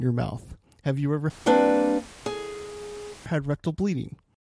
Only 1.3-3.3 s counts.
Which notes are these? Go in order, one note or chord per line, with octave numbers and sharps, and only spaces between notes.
G3 A#3 C4 D4 B4
G#4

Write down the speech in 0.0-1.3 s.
your mouth? Have you ever